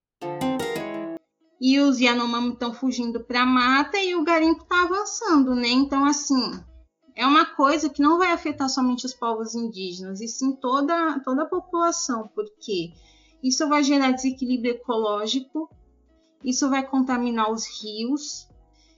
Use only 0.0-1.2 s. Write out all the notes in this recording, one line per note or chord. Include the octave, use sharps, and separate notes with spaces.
D3 F3 A4
C4 D#4
F#3 G#3 A#4 F5
G#3 E4 C#5
E3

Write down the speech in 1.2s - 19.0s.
E os Yanomami estão fugindo para a mata e o garimpo está avançando, né? Então, assim, é uma coisa que não vai afetar somente os povos indígenas, e sim toda, toda a população, porque isso vai gerar desequilíbrio ecológico, isso vai contaminar os rios,